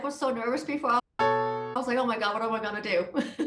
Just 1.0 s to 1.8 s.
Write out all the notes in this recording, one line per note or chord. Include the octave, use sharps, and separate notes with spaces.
B2 A4 C#5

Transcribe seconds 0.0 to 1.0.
was so nervous before. I